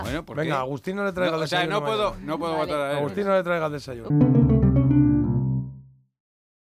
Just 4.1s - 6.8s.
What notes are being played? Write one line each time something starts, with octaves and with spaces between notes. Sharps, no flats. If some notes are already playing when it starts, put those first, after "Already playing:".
Already playing: D3
C3 B3
A#3
C#2
A3
C3 G3
C#4
C#2
D4
A#2
C2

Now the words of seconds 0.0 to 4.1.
Bueno, ¿por Venga? Agustín no le traiga No, o sea, desayuno no puedo, no puedo Vale. votar a héroes. Agustín no le traiga desayuno.